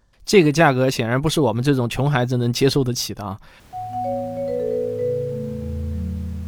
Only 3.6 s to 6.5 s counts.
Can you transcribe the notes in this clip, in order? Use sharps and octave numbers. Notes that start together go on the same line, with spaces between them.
A2 F#5
B3 F#5
B3 C#5
E3
B3 C#5
B3 B4
A4
B3 B4
A2
C#3 B4
C#3
A3
E2
E2
A3
F#3
F#3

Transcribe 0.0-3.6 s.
这个价格显然不是我们这种穷孩子能接受得起的啊。